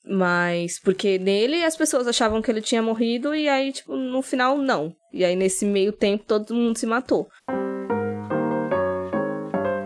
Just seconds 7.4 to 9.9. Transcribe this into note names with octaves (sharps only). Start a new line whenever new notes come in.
G3 C4
G#2 A#4
D#3 G3 A#3 C5
C5
F#2 C#5
D#3 G#3 C4 C#5
G2 C#5
C5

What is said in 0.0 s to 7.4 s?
Mas porque nele as pessoas achavam que ele tinha morrido e aí, tipo, no final não. E aí nesse meio tempo todo mundo se matou.